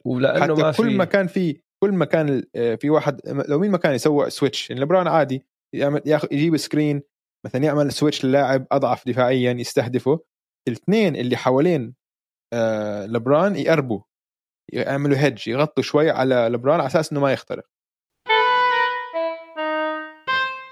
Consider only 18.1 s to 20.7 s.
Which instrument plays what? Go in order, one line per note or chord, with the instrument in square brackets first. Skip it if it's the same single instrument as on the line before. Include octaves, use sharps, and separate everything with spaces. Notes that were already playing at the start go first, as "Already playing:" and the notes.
[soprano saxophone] A4 [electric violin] B4
[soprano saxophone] A#4
E4
D#4
[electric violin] C5